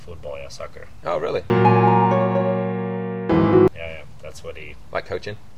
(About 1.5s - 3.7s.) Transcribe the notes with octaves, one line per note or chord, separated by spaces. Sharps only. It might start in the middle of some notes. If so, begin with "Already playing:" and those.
Already playing: A#2 F#3 A#3
G#5
A#5
C#5
C#5
G#1 G#2 E3 G#4
F#4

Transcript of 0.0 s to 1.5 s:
football, yeah, soccer. Oh, really?